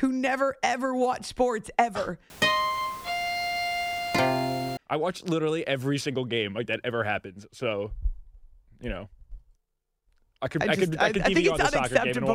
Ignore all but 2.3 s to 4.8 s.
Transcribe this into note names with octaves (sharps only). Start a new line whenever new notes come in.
D#5 C6
F5
C3 F4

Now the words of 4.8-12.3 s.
I watch literally every single game like that ever happens. So, you know, I could I, I, could just- I could I think it's the soccer game and unacceptable.